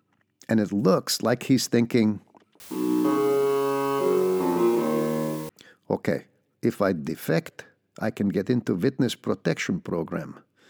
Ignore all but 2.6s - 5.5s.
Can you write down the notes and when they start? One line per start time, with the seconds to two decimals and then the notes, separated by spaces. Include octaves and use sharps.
2.70 B1
3.04 C#3
4.00 F#2
4.39 F2
4.56 A#2
4.76 D#2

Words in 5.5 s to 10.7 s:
okay, if I defect, I can get into witness protection program.